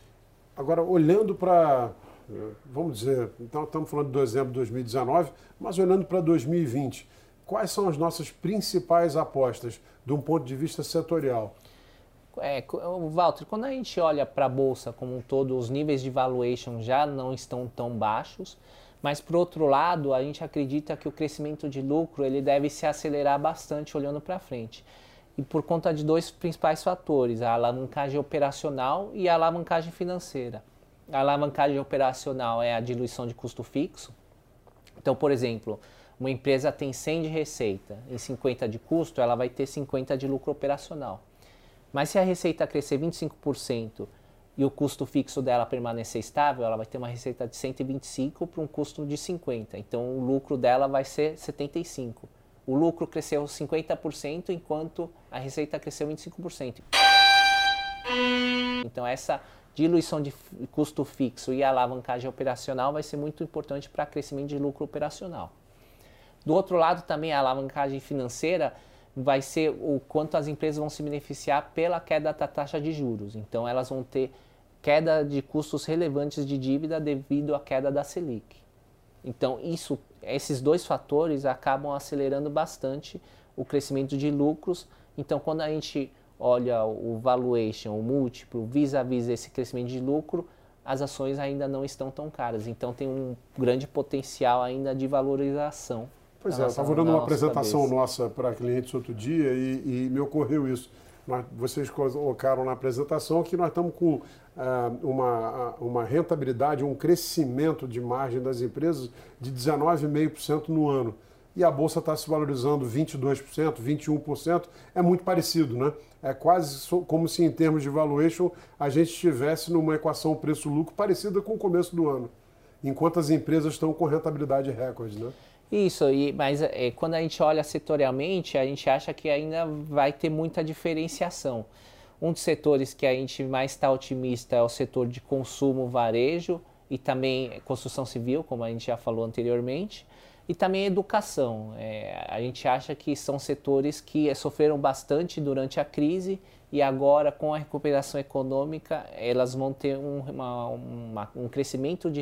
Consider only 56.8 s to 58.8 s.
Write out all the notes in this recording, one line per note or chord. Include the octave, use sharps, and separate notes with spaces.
G5
B3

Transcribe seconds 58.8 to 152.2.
Então essa diluição de custo fixo e alavancagem operacional vai ser muito importante para crescimento de lucro operacional. Do outro lado também a alavancagem financeira vai ser o quanto as empresas vão se beneficiar pela queda da taxa de juros. Então elas vão ter queda de custos relevantes de dívida devido à queda da Selic. Então isso, esses dois fatores acabam acelerando bastante o crescimento de lucros. Então quando a gente olha o valuation, o múltiplo, vis-a-vis -vis esse crescimento de lucro, as ações ainda não estão tão caras. Então tem um grande potencial ainda de valorização Pois é, eu estava dando uma apresentação cabeça. nossa para clientes outro dia e, e, me ocorreu isso. Vocês colocaram na apresentação que nós estamos com uh, uma, uma rentabilidade, um crescimento de margem das empresas de 19,5% no ano. E a Bolsa está se valorizando 22%, 21%, é muito parecido, né? É quase como se em termos de valuation a gente estivesse numa equação preço-lucro parecida com o começo do ano. Enquanto as empresas estão com rentabilidade recorde, né? Isso, e, mas é, quando a gente olha setorialmente, a gente acha que ainda vai ter muita diferenciação. Um dos setores que a gente mais está otimista é o setor de consumo, varejo e também construção civil, como a gente já falou anteriormente, e também educação. É, a gente acha que são setores que sofreram bastante durante a crise e agora, com a recuperação econômica, elas vão ter um, uma, uma, um crescimento de